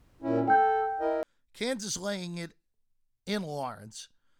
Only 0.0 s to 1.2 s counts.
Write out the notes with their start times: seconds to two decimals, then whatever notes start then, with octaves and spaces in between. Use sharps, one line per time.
0.22 A#2 C#4 E4
0.48 A4 G5 G6
1.00 E4 A#4 D#5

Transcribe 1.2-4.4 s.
Kansas laying it in Lawrence.